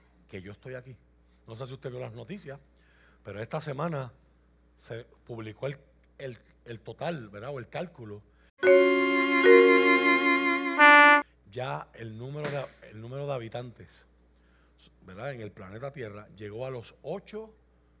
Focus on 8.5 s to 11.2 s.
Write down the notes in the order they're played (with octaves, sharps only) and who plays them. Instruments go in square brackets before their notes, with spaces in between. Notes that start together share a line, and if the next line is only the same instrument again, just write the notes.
[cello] C#4 F4 [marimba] F#4 C#5
[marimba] F#4 A#4
[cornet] D4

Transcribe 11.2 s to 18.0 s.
ya el número de, el número de habitantes, ¿verdad? En el planeta Tierra llegó a los 8